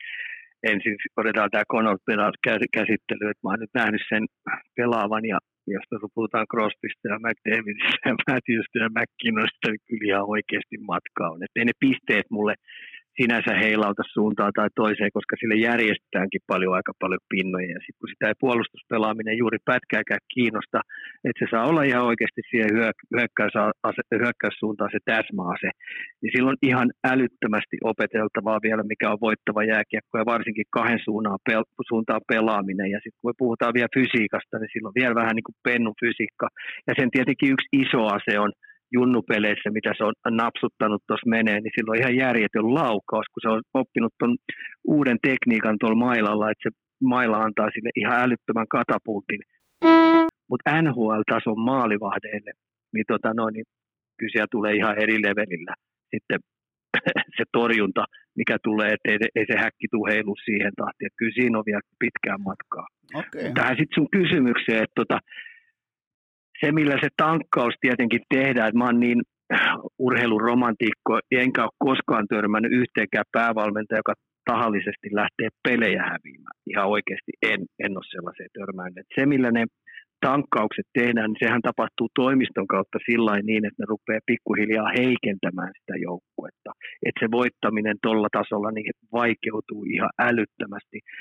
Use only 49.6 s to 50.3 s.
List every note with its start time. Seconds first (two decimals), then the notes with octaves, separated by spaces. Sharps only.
49.84 E4